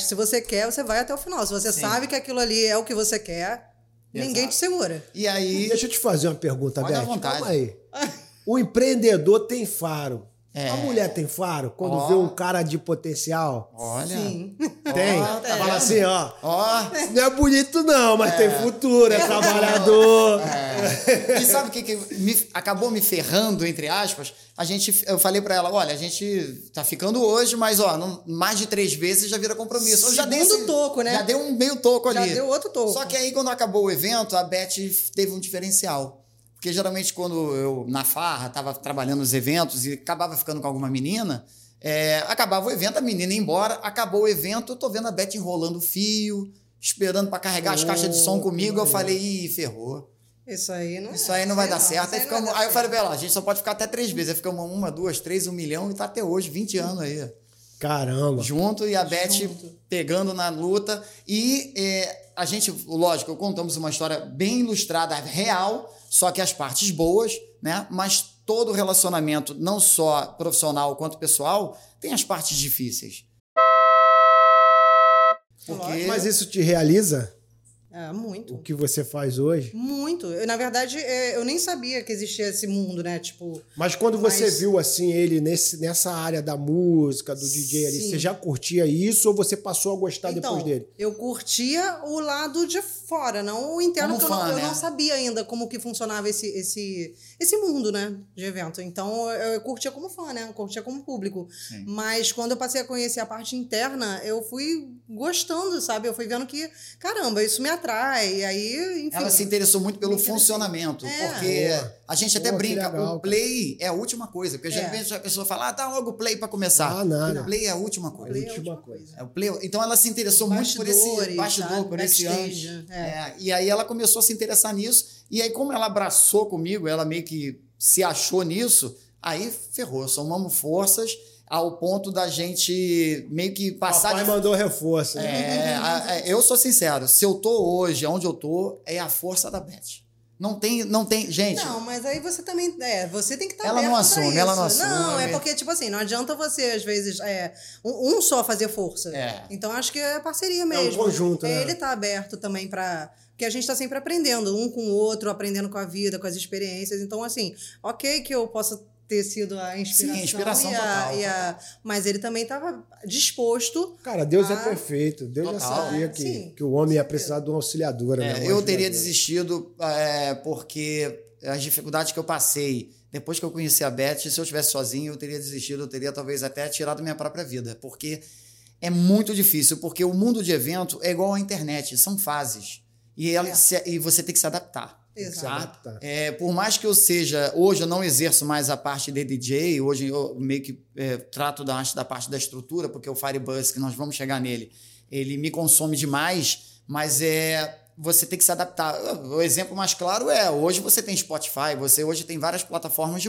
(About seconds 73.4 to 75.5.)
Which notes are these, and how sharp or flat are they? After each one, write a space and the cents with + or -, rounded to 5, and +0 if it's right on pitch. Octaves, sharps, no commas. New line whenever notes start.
C5 +0 E5 -25